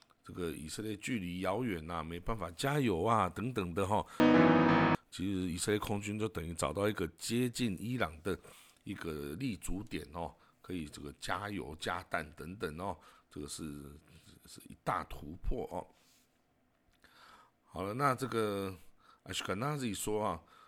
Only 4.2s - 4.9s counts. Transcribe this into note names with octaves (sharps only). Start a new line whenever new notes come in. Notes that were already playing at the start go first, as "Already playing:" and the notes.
Already playing: G#1 B3 D#4
F#2 E3
G#1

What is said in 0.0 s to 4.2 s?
这个以色列距离遥远呐，没办法加油啊，等等的哈。